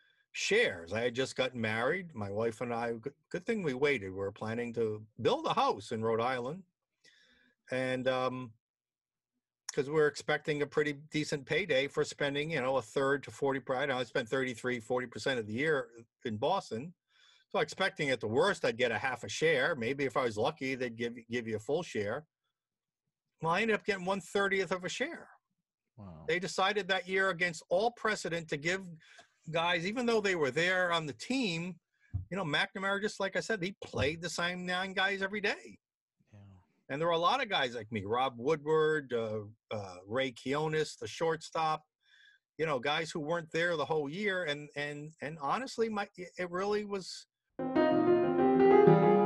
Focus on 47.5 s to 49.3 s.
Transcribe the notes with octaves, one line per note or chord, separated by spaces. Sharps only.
C4
D#4 F4
A#2
A#2 F4
C4
C4 G4
F3 G4
F4 G#4
G3
F4 G#4